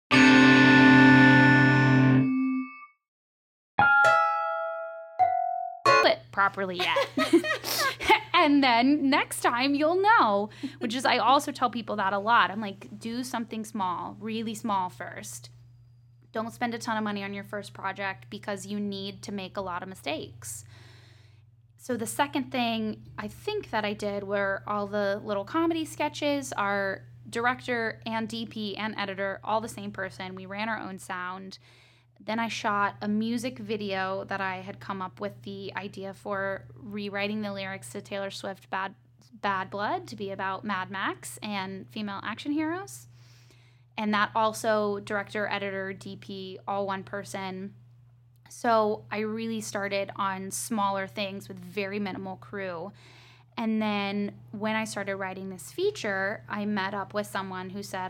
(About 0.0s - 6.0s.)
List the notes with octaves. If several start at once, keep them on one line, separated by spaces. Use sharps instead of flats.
C3 A3 C4 D4 D6 C#7
G#5 F6
E5
F5 F#5
C#4 D4 F4 A4 C#5 C#6